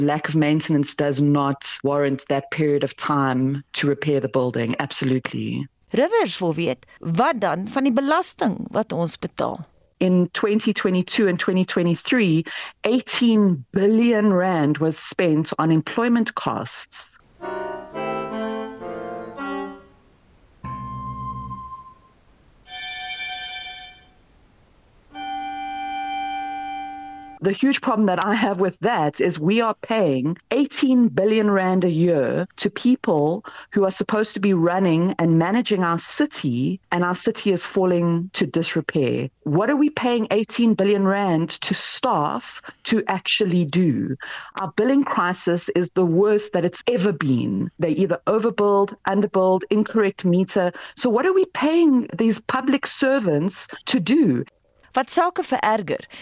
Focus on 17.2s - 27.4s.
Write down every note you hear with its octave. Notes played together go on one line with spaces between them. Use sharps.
C3 G3 D4 D#4 F4 F#4
D#3 A3 C4 E4 G4
A3 C4
A#2 E3 F3 A3 F4
G3 C#4
C2 B2 C6
F#5 G6 A6 D7
D4 G5